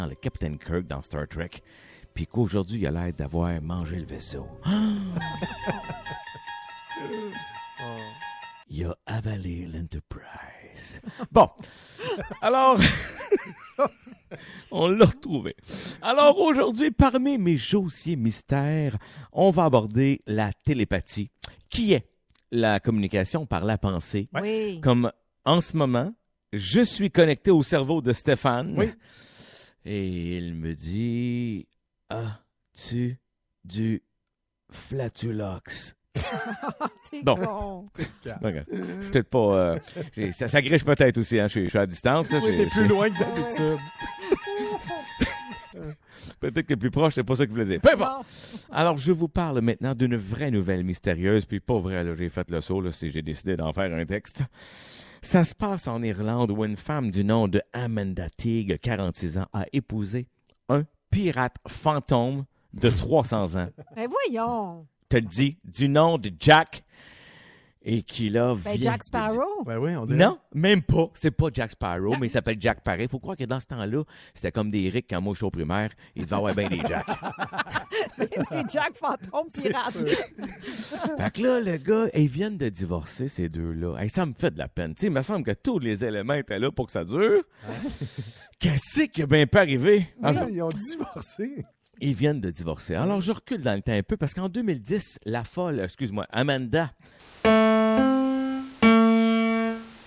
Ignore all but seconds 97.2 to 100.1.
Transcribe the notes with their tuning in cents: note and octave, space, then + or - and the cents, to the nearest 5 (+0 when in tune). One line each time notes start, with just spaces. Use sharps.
A3 +0
C4 +20
A3 +40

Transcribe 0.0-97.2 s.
le Captain Kirk dans Star Trek, puis qu'aujourd'hui il a l'air d'avoir mangé le vaisseau. Il a avalé l'Enterprise. Bon, alors, on l'a retrouvé. Alors aujourd'hui, parmi mes dossiers mystères, on va aborder la télépathie, qui est la communication par la pensée. Oui. Comme en ce moment, je suis connecté au cerveau de Stéphane. Oui. Et il me dit As-tu du flatulox T'es Bon. con. Suis Peut-être pas. euh, j'ai- ça, ça griche peut-être aussi, hein. Je suis, je suis à distance. là. Oui, J'ai- t'es plus j'ai- loin que d'habitude. Peut-être que le plus proche, c'est pas ça que voulais dire. Peu importe. Alors, je vous parle maintenant d'une vraie nouvelle mystérieuse, puis pas vrai, là, j'ai fait le saut, là, si j'ai décidé d'en faire un texte. Ça se passe en Irlande où une femme du nom de Amanda Teague, 46 ans, a épousé un pirate fantôme de 300 ans. Ben voyons. Te le dis, du nom de Jack, et qui là Ben vient Jack Sparrow. Ben oui, on dirait. non, même pas. C'est pas Jack Sparrow, mais il s'appelle Jack pareil. Faut croire que dans ce temps-là, c'était comme des Rick quand moi je suis au primaire. Il devait avoir bien des Jack. Les Jack Fantôme Pirate. fait que là, le gars, ils viennent de divorcer, ces deux-là. Hey, ça me fait de la peine. Tu sais, il me semble que tous les éléments étaient là pour que ça dure. Qu'est-ce qui a bien pas arrivé? Ah, Ils ont divorcé. Ils viennent de divorcer. Alors, je recule dans le temps un peu parce qu'en 2010, la folle, excuse-moi, Amanda,